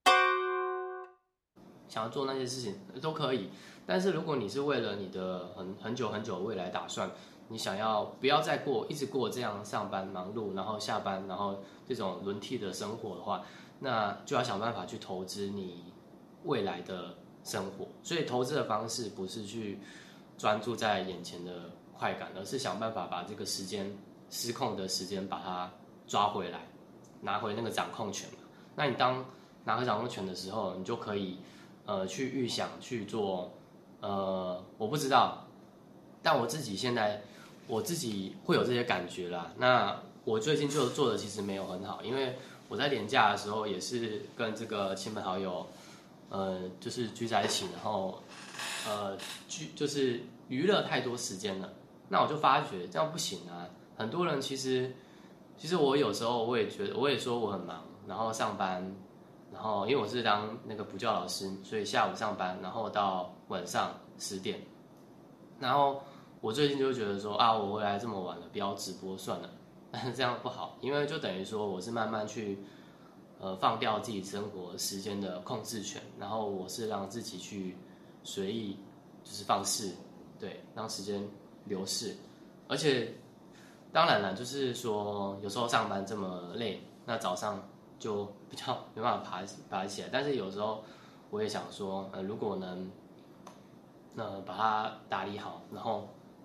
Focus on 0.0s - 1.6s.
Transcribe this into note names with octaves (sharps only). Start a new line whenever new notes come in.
F#4 C5 F#5 D6